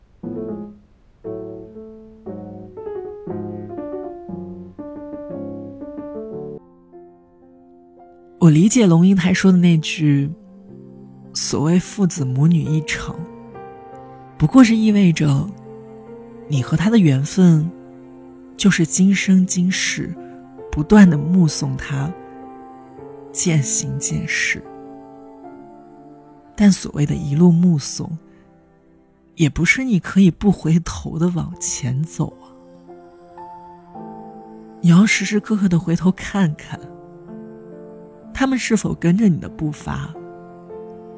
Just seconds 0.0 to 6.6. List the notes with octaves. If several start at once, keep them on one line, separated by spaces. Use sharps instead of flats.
A2 F3 B3
A3
G#3
A2 F#3 A3
A3
G#2 F#3 F#4
A4
G#4
F#4
G#4
G#2 F3 F#4
F4
D4
F#4
F4
F#2 F3
D4
D4
D4
G#2 F3 C#4
D4
D4
A3
D3 F#3